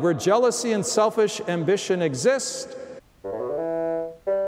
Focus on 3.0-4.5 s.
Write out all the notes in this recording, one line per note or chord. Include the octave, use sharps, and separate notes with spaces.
G2
A2
B2
D3
E3
G3